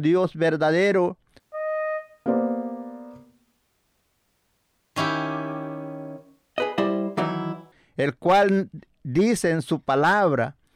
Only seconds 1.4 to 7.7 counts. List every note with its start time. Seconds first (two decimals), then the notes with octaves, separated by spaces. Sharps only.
1.54 D#5
2.26 A#3 B3 G4 C5 D5
4.96 D#3 C#4 E4 G4
6.58 G#4 B4 D#5
6.78 G3 E4 C5 D#5
7.17 D#3 E3 F#3 D#4 E4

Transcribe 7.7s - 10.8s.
el cual dice en su palabra